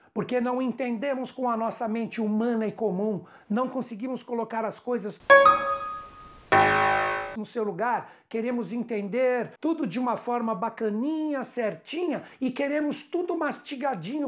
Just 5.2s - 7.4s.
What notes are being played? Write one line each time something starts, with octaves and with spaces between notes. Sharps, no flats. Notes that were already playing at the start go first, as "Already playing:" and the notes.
C#5
D#6
G#1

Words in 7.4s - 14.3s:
no seu lugar, queremos entender tudo de uma forma bacaninha, certinha e queremos tudo mastigadinho